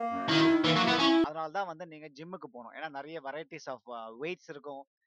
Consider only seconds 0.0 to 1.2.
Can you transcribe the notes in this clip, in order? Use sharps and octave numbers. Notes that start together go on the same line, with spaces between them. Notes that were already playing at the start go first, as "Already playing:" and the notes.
Already playing: A#3
F#2
D#3 E4
D#3
E3 A#3
F#3
E4
B3
C#4 E4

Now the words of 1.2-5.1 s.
அதனால தான் வந்து நீங்க ஜிம்முக்கு போகணும் ஏன்னா நிறைய வெரைட்டிஸ் ஆஃப் வெயிட்ஸ் இருக்கும்.